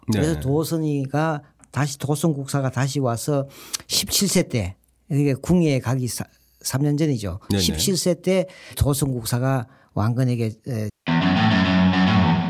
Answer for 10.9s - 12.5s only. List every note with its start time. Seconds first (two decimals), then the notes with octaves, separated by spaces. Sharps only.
11.08 E2
11.22 F#2
11.36 A2
11.51 F#2
11.65 F#2
11.93 F#2
12.07 A2
12.15 F#2
12.23 E2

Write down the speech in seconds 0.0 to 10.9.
그래서 네. 도선이가 다시 도선 국사가 다시 와서 17세 때 이게 궁예에 가기 3년 전이죠. 네네. 17세 때 도선 국사가 왕건에게